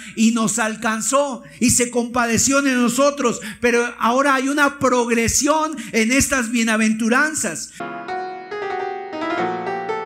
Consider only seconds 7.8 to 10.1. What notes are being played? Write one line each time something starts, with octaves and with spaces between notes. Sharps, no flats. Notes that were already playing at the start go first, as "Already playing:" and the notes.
Already playing: C#3 E3 G#3 B3 F4
F#4
G#4
G4
F#4
G4
D#4
E4
F4
A#2 F3 A3 F#4
G4
A4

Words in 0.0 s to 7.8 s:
y nos alcanzó y se compadeció de nosotros. Pero ahora hay una progresión en estas bienaventuranzas.